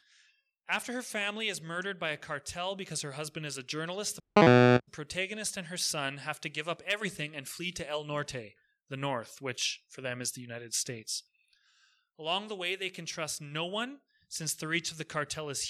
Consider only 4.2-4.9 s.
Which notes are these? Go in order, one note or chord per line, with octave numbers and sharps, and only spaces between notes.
G#3
E3
B2